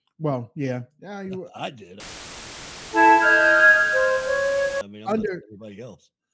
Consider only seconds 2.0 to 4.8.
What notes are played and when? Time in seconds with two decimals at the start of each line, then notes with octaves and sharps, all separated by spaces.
2.93 E4 A4 A5
3.22 D#5 F6 G6 G#6
3.92 C5
4.25 C#5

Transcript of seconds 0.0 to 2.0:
well, yeah, yeah, you, I did.